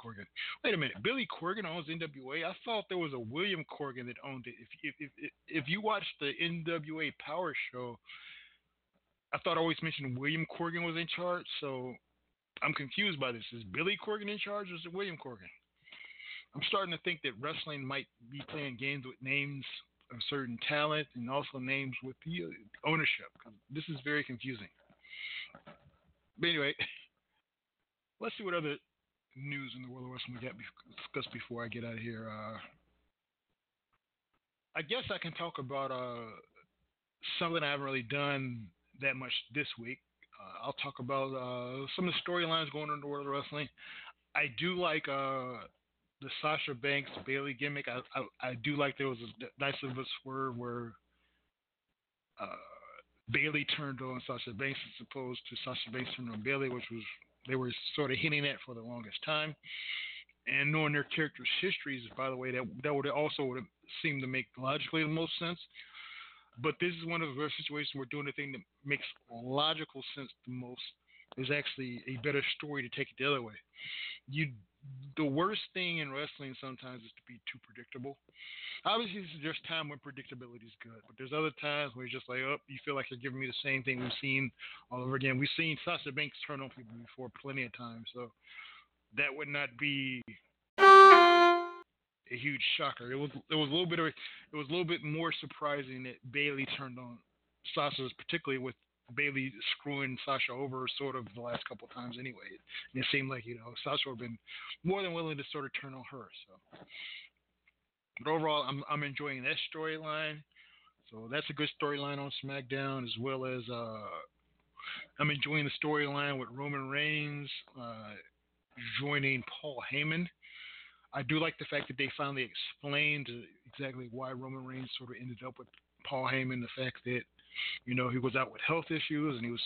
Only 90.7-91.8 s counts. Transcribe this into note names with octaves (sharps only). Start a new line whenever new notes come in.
G4
F4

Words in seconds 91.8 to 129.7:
a huge shocker. It was it was a little bit of it was a little bit more surprising that Bayley turned on Sasha, particularly with Bayley screwing Sasha over sort of the last couple of times anyway. And it seemed like, you know, Sasha would have been more than willing to sort of turn on her. So but overall I'm I'm enjoying that storyline. So that's a good storyline on SmackDown as well as uh I'm enjoying the storyline with Roman Reigns uh, joining Paul Heyman. I do like the fact that they finally explained exactly why Roman Reigns sort of ended up with Paul Heyman, the fact that you know, he was out with health issues and he was